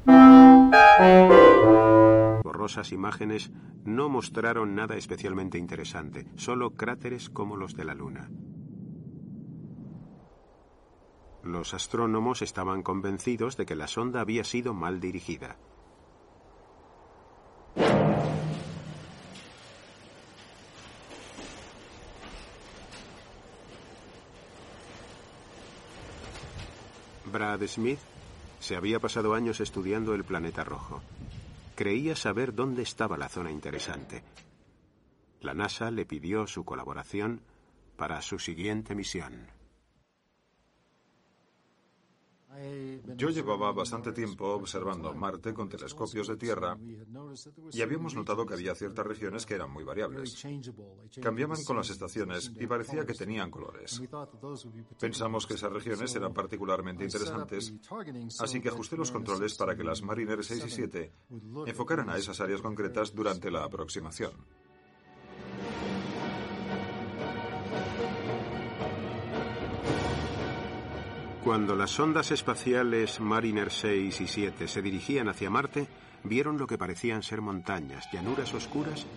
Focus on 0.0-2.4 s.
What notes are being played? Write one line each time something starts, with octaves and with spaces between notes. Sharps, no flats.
E3 C4
A4 D#5 F5 G5 G#5
F#3
C2 G2 F3 F4 G4 B4
A2